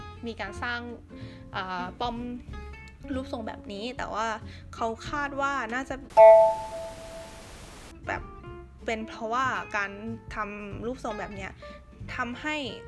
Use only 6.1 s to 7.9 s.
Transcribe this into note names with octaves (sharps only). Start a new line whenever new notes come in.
E5 A5